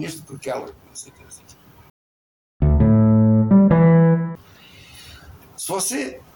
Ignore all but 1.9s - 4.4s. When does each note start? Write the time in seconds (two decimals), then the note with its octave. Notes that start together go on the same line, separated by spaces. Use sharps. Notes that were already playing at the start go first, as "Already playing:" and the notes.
2.62 D2
2.80 A2
3.51 G3
3.71 E3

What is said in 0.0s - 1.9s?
este, com aquela.